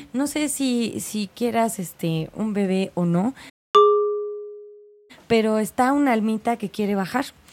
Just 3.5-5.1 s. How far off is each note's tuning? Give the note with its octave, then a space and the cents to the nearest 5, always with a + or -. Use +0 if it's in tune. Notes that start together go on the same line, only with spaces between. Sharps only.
G#4 +0 D6 +0